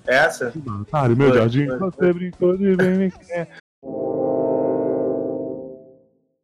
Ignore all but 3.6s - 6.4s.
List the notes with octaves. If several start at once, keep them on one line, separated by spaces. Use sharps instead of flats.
A1 D#2 C3